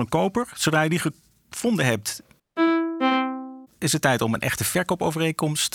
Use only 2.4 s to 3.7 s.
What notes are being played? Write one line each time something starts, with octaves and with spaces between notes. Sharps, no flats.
E4
C4